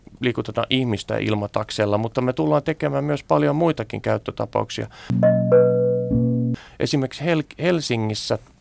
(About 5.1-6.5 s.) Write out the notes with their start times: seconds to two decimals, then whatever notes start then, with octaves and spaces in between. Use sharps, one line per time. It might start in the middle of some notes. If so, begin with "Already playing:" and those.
Already playing: B2 F#3 A#3 C#4
5.23 D#5
5.52 B4
6.11 B2 A#3 C#4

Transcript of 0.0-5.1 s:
liikutetaan ihmistä ilmataksella, mutta me tullaan tekemään myös paljon muitakin käyttötapauksia.